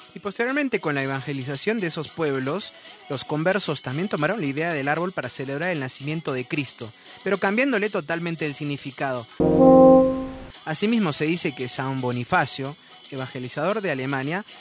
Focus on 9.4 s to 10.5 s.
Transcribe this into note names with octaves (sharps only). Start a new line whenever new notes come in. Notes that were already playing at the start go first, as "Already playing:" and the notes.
Already playing: F2 D#3
C4